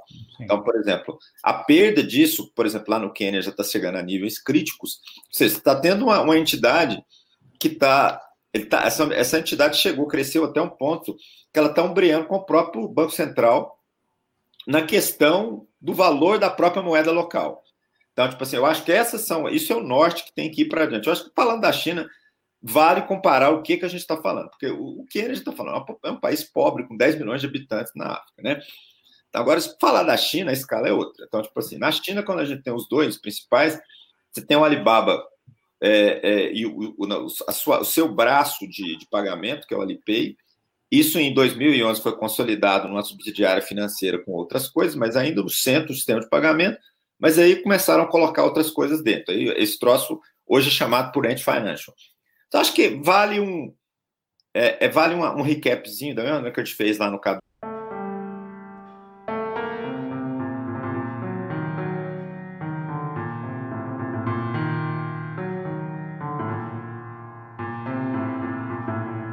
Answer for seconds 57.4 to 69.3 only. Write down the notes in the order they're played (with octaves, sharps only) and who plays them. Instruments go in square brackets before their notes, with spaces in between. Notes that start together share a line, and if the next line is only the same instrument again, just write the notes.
[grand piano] A3
G3
A3
A#3
C3
C3
A#2
A#2
C3
A#2
A#2
F#3
D#3
F#3
D#3
D3
A#2
C3
A2
C3
A#2
A2
A#2
D#3
F#3
D#3
D3
A2
A#2
A#2
C3
A2
A#2
A#2
A2
A#2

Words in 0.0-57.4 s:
Sim. Então, por exemplo, a perda disso, por exemplo, lá no Quênia já está chegando a níveis críticos. Ou seja, está tendo uma, uma entidade que está Tá, essa, essa, entidade chegou, cresceu até um ponto que ela está umbriando com o próprio Banco Central na questão do valor da própria moeda local. Então, tipo assim, eu acho que essas são. Isso é o norte que tem que ir para adiante. Eu acho que falando da China, vale comparar o que, que a gente está falando. Porque o, o que a gente está falando é um país pobre, com 10 milhões de habitantes na África, né? Então, agora, se falar da China, a escala é outra. Então, tipo assim, na China, quando a gente tem os dois principais, você tem o Alibaba é, é, e o, o, a sua, o seu braço de, de pagamento, que é o Alipay, isso em 2011 foi consolidado numa subsidiária financeira com outras coisas, mas ainda no centro do sistema de pagamento, mas aí começaram a colocar outras coisas dentro. Aí esse troço hoje é chamado por Ant Financial. Então acho que vale um é, é vale uma, um recapzinho da mesma que a gente fez lá no caso